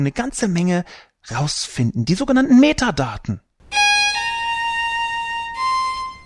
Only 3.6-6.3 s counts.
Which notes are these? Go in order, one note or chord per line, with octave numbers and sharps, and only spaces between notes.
G#5
A#5
C6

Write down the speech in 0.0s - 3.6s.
eine ganze Menge rausfinden. Die sogenannten Metadaten,